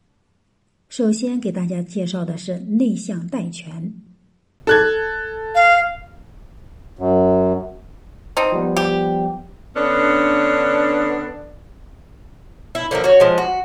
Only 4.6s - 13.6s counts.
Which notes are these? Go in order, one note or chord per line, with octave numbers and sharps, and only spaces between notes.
A4 F#6 G#6
F5
F#2
C4 D#4
F3 G3 B3
G4
D3 B3 C#4 D4
E4
D3 F3 A#3 E4
F#4 C#5
F3 G#3
F#4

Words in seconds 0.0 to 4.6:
首先给大家介绍的是内向戴权。